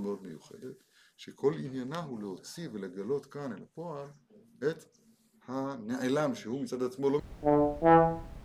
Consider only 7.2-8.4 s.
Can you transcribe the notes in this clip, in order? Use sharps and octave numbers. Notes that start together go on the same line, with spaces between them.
D3
E3